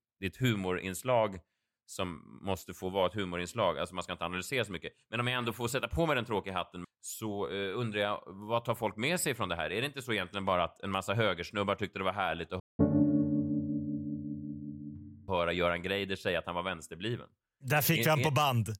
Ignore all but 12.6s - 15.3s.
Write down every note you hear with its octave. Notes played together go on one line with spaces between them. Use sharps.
F#2 D3 A3 C#4 D4